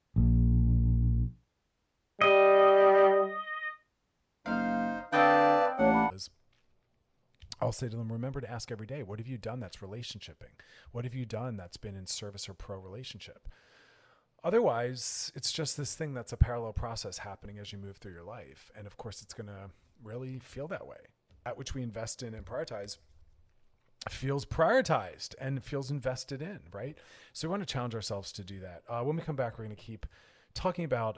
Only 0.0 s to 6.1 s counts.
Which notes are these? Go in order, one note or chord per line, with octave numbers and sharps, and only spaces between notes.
A#1
G3 D#5
F#1 D#4 C5 F5
D3 C4 B4 D5 D#5 F5 G5 A5
A1 A#3 D4 C#5 F#5
B5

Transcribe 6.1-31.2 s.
is, I'll say to them, remember to ask every day, what have you done that's relationshiping? What have you done that's been in service or pro relationship? Otherwise, it's just this thing that's a parallel process happening as you move through your life. And of course, it's going to really feel that way. At which we invest in and prioritize feels prioritized and feels invested in, right? So we want to challenge ourselves to do that. Uh, when we come back, we're going to keep talking about